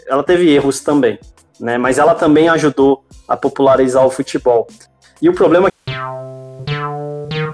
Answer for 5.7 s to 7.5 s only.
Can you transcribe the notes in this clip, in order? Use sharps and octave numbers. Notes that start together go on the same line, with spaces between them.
C3
D3
D#3